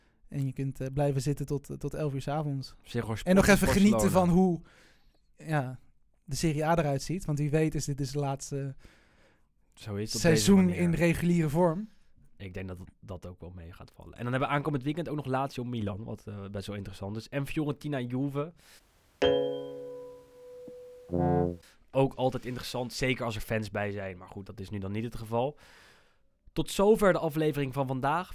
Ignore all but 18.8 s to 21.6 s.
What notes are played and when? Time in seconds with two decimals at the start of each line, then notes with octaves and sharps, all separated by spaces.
19.22 C#3 B4 G7
21.11 F2 D3